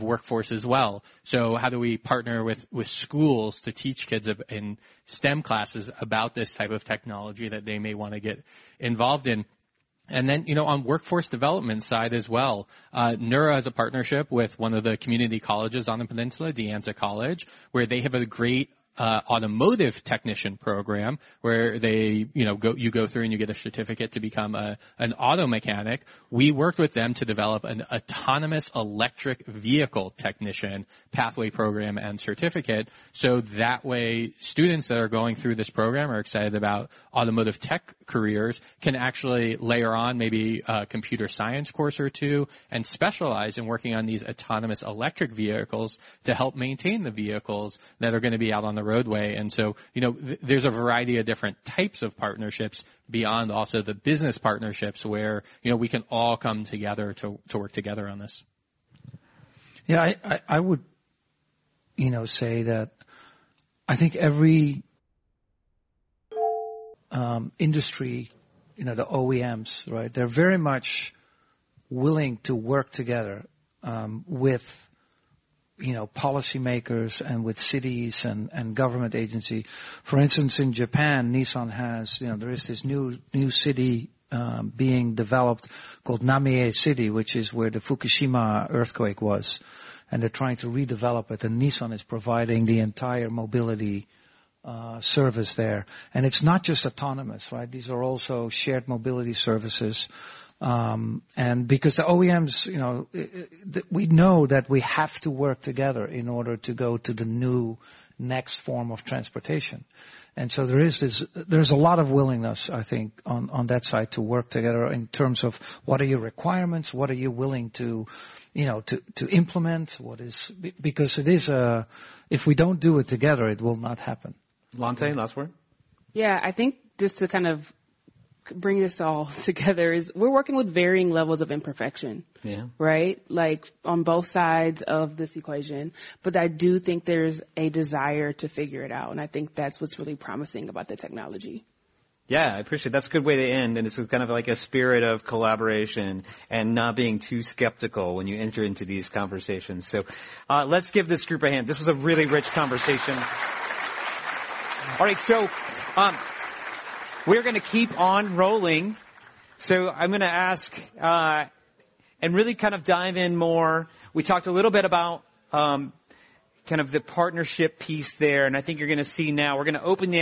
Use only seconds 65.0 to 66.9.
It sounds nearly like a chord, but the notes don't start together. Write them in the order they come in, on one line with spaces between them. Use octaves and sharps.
A4 F5 G5